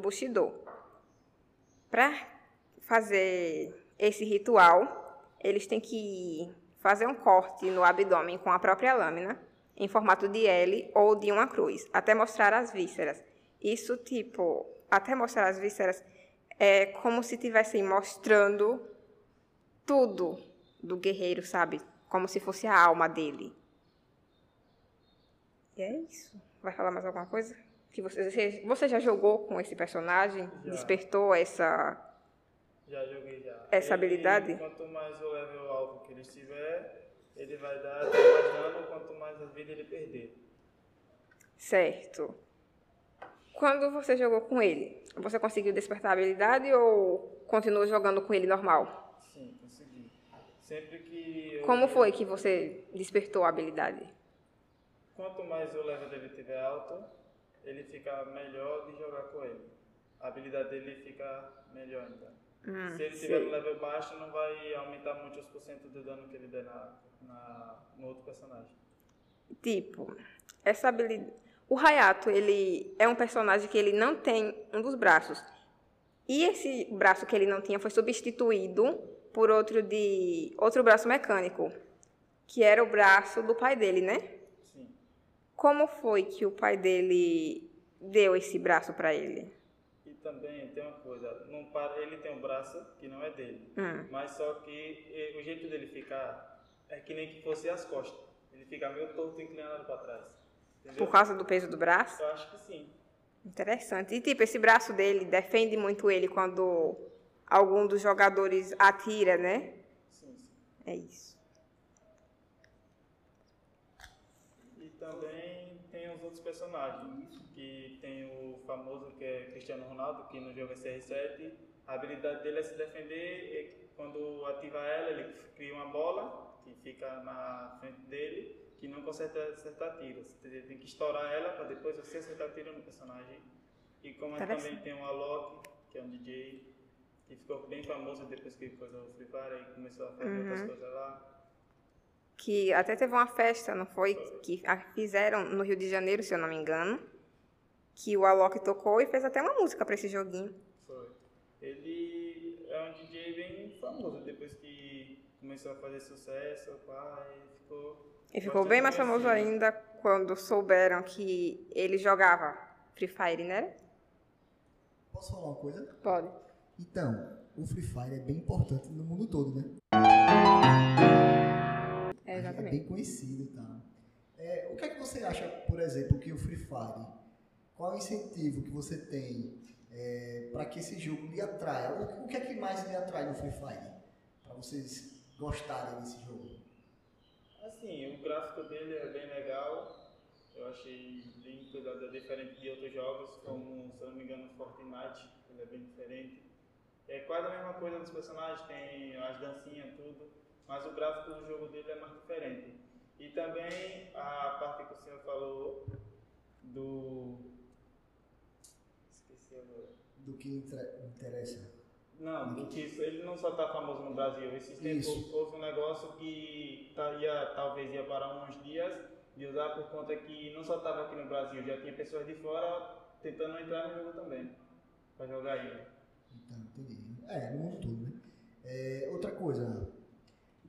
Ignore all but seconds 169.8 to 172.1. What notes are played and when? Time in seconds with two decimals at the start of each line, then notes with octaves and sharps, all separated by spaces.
169.92 A2 F#5
170.04 G5
170.10 G#5
170.28 F3 G#3 A5
170.45 B5
170.63 C3 A#5
170.97 D#3 F#3 A#3 G#5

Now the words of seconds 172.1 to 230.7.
É, exatamente. É bem conhecido e tal. É, o que é que você acha, por exemplo, que o Free Fire, qual é o incentivo que você tem é, para que esse jogo lhe atraia? O, o, que é que mais lhe atrai no Free Fire? Para vocês gostarem desse jogo? Assim, o gráfico dele é bem legal. Eu achei bem cuidado, diferente de outros jogos, como, se eu não me engano, Fortnite, ele é bem diferente. É quase a mesma coisa dos personagens, tem as dancinhas, tudo, mas o gráfico do jogo dele é mais diferente. E também a parte que o senhor falou do. Do que interessa. Não, do que ele não só está famoso no Brasil. Esses tempos houve um negócio que tá, ia, talvez ia parar uns dias de usar por conta que não só estava aqui no Brasil, já tinha pessoas de fora tentando entrar no jogo também, para jogar ele. Então, entendi. É, no mundo todo, né? É, outra coisa, o